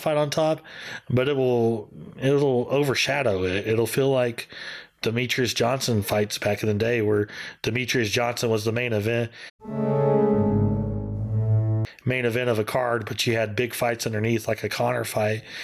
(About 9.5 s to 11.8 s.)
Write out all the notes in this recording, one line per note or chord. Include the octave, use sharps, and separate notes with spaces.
C#3 G#3 A3
G#1
A2